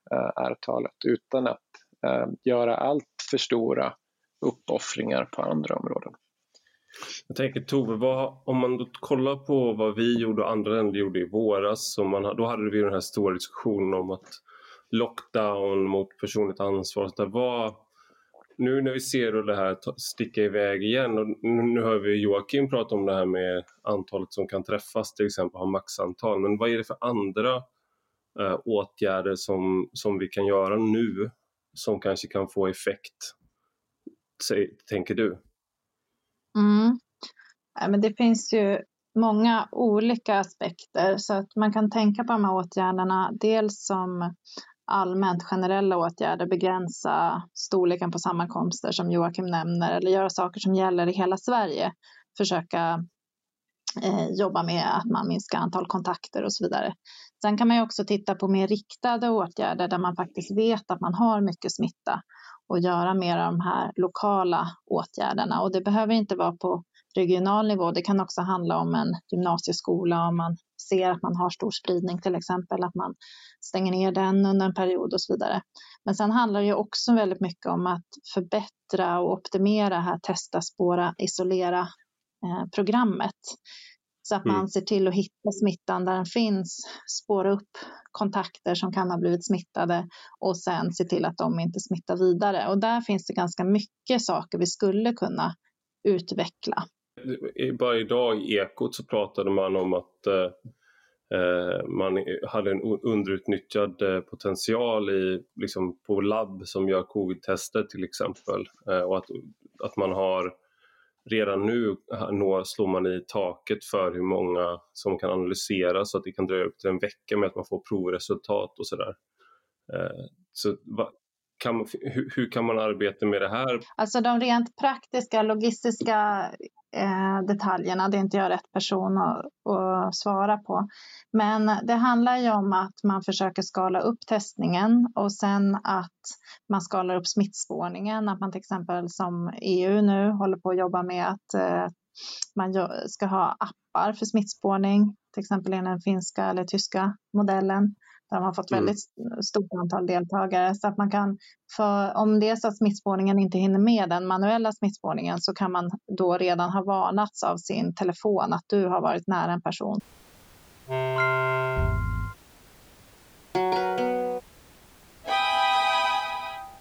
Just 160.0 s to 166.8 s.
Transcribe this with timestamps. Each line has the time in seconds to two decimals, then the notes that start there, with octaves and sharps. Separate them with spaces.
160.89 C3
161.16 C6 F6 C7
161.76 G#1 E2
163.55 F#3
163.72 A#4 B4
163.98 B3
165.25 E5 G5 G#5 B5 D#6